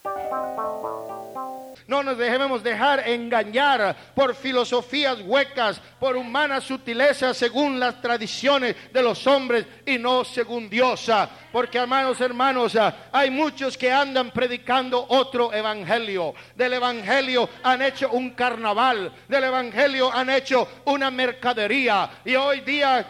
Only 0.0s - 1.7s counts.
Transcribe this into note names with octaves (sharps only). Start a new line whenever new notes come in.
G4 D5
F#5
D#5
C4
D#5
F#5
A3
D#5
A2 D5
G4
C4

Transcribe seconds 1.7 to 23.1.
no nos debemos dejar engañar por filosofías huecas, por humanas sutilezas según las tradiciones de los hombres y no según Dios. Porque hermanos, hermanos, hay muchos que andan predicando otro evangelio. Del evangelio han hecho un carnaval, del evangelio han hecho una mercadería y hoy día